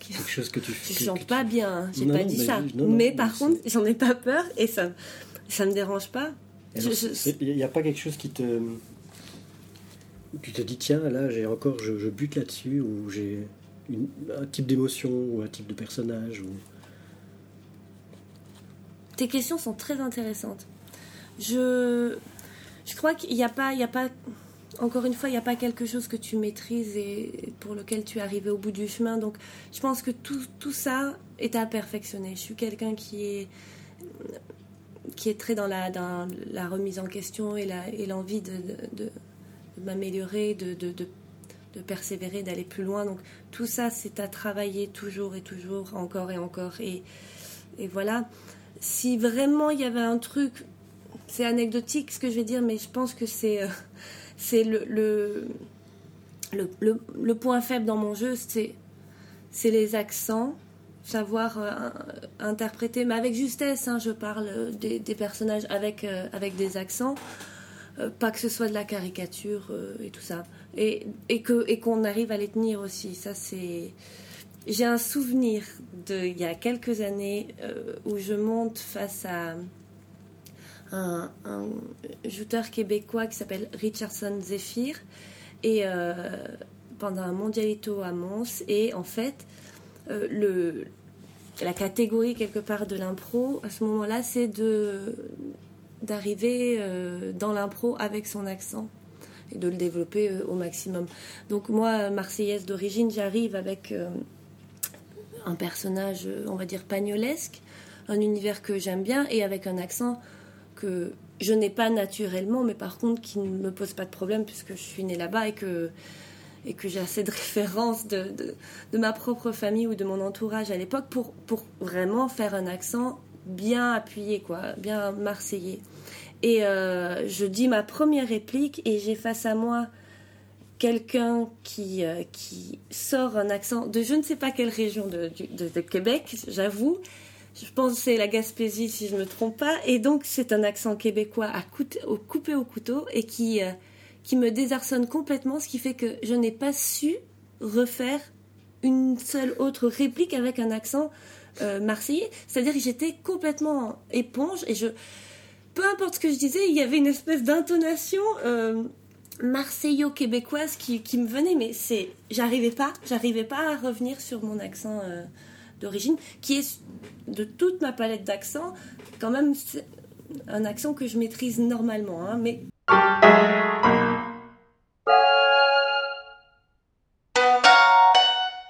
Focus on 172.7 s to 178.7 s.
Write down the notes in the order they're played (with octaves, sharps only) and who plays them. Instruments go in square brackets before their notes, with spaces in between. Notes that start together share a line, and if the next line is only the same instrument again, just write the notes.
[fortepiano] G3 G4 A5 C#6 F6
F#3 G#3 A3 G#4 E5
B1 A#3 B5
[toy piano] A4 F5 F#5 [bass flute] C#5 [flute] G#5 [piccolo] F6
[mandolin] B3
C#5 F5 F#5 A#5
F#5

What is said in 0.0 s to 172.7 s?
qui... Quelque chose que tu Je que- tu- pas bien, hein, j'ai pas non, dit ça. non, mais par contre, j'en ai pas peur et ça, ça me dérange pas. Il n'y a pas quelque chose qui te. Tu te dis, tiens, là, j'ai encore, je, je bute là-dessus, ou j'ai un type d'émotion, ou un type de personnage, ou. Tes questions sont très intéressantes. Je crois qu'il n'y a pas, encore une fois, il n'y a pas quelque chose que tu maîtrises et pour lequel tu es arrivé au bout du chemin. Donc, je pense que tout, ça est à perfectionner. Je suis quelqu'un qui est très dans la, remise en question et l'envie de, m'améliorer, de, persévérer, d'aller plus loin. Donc tout ça, c'est à travailler toujours et toujours, encore et encore. Et voilà. Si vraiment il y avait un truc, c'est anecdotique ce que je vais dire, mais je pense que c'est euh, le, le, le, point faible dans mon jeu, c'est les accents, savoir euh, interpréter, mais avec justesse, hein, je parle des, des personnages avec, euh, avec des accents, pas que ce soit de la caricature et tout ça, et, et qu'on et qu'on arrive à les tenir aussi, ça c'est... J'ai un souvenir de il y a quelques années où je monte face à un, un joueur québécois qui s'appelle Richardson Zephyr et euh, pendant un mondialito à Mons et en fait euh, le la catégorie quelque part de l'impro à ce moment-là c'est de d'arriver euh, dans l'impro avec son accent et de le développer au maximum. Donc moi marseillaise d'origine, j'arrive avec un personnage on va dire pagnolesque, un univers que j'aime bien et avec un accent que je n'ai pas naturellement, mais par contre qui ne me pose pas de problème puisque je suis née là-bas et que, et que j'ai assez de références de, de, ma propre famille ou de mon entourage à l'époque pour, pour vraiment faire un accent bien appuyé, quoi, bien marseillais. Et euh, je dis ma première réplique et j'ai face à moi quelqu'un qui, euh, qui sort un accent de je ne sais pas quelle région de, de, de Québec, j'avoue, je pense que c'est la Gaspésie si je ne me trompe pas. Et donc c'est un accent québécois à au, coupé au couteau et qui, euh, qui me désarçonne complètement, ce qui fait que je n'ai pas su refaire une seule autre réplique avec un accent euh, marseillais. C'est-à-dire que j'étais complètement éponge et je... Peu importe ce que je disais, il y avait une espèce d'intonation euh, marseillo-québécoise qui, qui me venait, mais c'est... J'arrivais pas, j'arrivais pas à revenir sur mon accent... D'origine, qui est de toute ma palette d'accents, quand même un accent que je maîtrise normalement. Hein, mais